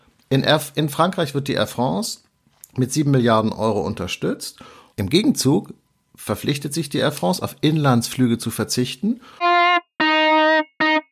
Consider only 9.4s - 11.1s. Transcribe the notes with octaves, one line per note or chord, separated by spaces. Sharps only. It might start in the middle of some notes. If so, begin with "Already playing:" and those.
Already playing: F4
D#4
D#4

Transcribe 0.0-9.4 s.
In, F in Frankreich wird die Air France mit sieben Milliarden Euro unterstützt im Gegenzug verpflichtet sich die Air France auf Inlandsflüge zu verzichten